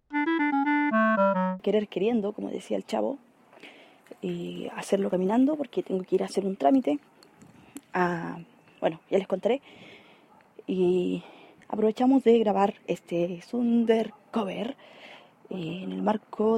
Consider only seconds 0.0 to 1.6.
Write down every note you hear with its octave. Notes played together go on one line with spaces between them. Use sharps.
D4
E4
D4
C#4
D4
A3
G3
F#3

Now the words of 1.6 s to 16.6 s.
querer queriendo, como decía el chavo, hacerlo caminando porque tengo que ir a hacer un trámite. Ah, bueno, ya les contaré. Y aprovechamos de grabar este Thundercover eh, en el marco